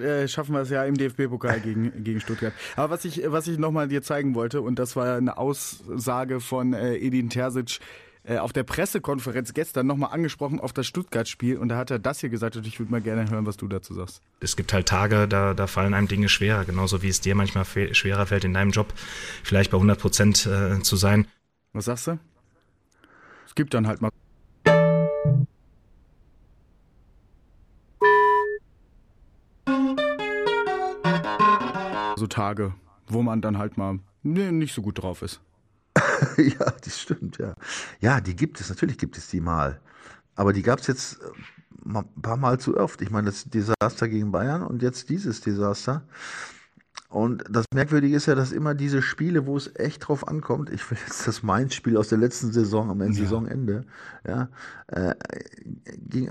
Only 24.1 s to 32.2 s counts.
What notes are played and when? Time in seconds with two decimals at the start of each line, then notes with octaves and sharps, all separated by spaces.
24.66 E3 A4 D5
25.25 C3 D#3
28.02 G#4 B5 A6
29.67 C4
29.98 D5
30.19 G#4
30.46 A#4
30.66 F#4
31.04 E3
31.24 G#2
31.39 G3
31.60 A#2
31.74 F#3
31.92 G#2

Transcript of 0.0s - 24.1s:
ja. äh, schaffen wir es ja im DFB-Pokal gegen, gegen Stuttgart. Aber was ich, was ich nochmal dir zeigen wollte, und das war eine Aussage von äh, Edin Terzic, äh, auf der Pressekonferenz gestern nochmal angesprochen auf das Stuttgart-Spiel und da hat er das hier gesagt und ich würde mal gerne hören, was du dazu sagst. Es gibt halt Tage, da, da fallen einem Dinge schwerer, genauso wie es dir manchmal schwerer fällt, in deinem Job vielleicht bei 100 Prozent äh, zu sein. Was sagst du? Es gibt dann halt mal